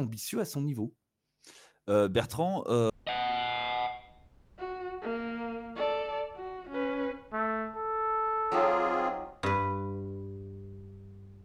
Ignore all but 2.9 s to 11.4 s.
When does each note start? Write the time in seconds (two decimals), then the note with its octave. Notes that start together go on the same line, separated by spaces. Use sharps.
3.07 D#5 F#5
4.58 F#4
5.02 A#3
5.76 A4 D5
6.36 F#4
6.70 C#4 B4
7.33 A3
7.76 A4
8.52 F#3 C4 D#4 F4 G4 G#4
9.43 G2 B4